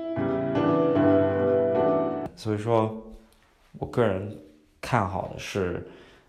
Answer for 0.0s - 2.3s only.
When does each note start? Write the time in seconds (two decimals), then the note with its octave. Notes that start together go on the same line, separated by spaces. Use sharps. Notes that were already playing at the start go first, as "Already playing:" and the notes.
Already playing: E4
0.16 E2 C#3 G3
0.55 C#3 E3 B3 D4
0.95 G2 D3 G3 B3 E4
1.35 B2 G3 B3
1.75 F#2 E3 A3 D4 F#4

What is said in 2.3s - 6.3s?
所以说，我个人。看好的是，